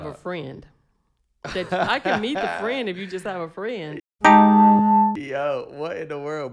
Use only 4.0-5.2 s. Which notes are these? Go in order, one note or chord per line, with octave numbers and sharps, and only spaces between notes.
G#3 D#4 G4 A5 A#5